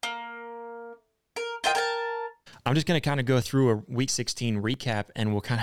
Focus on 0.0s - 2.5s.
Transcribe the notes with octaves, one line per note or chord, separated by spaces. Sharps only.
A#3
A#4
F4 A#4 D#5 G5
A#4 G#5 A5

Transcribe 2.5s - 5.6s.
I'm just going to kind of go through a week 16 recap and we'll kind